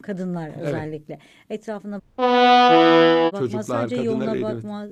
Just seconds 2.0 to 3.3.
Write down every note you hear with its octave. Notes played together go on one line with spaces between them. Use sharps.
B3
E3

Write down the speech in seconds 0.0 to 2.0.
Kadınlar özellikle. Etrafına